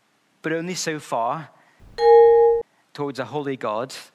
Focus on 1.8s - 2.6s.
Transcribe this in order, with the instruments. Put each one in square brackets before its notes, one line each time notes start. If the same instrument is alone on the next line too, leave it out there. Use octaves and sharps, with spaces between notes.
[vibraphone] A#4 G#5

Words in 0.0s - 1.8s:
but only so far